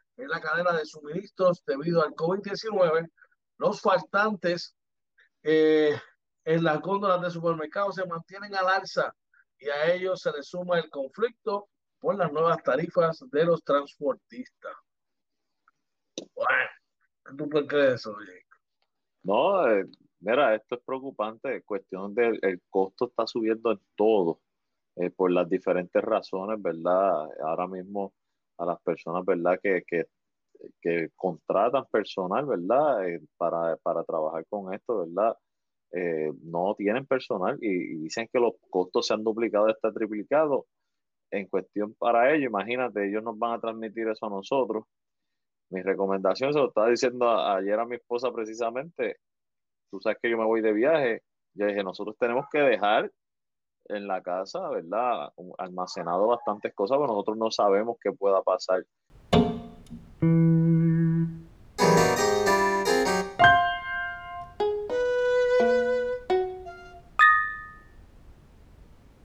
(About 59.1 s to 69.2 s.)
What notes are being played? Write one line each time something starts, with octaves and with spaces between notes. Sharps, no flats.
F2 B2 F3 G#3 A#3
E3
D#3 E3 F#3 G3 B3 G#4
F#3 A#3 B3 D4 D#4 E5
G#2 G4 D#5 A#5 D#6
G3 D4 E4 F4 D5
C4 F4 G#4 A#4
F#3 D#4 G4
F5 C6 G6
G#4
D#4 B4
A#3
F#4
F5
D#6 A6 A#6